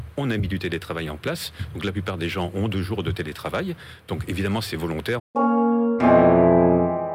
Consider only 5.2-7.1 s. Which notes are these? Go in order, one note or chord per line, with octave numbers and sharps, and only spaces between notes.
A#3 C#4 C#5
F2 B2 E3 G#3 E4 D5 G5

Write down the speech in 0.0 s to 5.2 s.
on a mis du télétravail en place. Donc, la plupart des gens ont deux jours de télétravail. Donc, évidemment, c'est volontaire.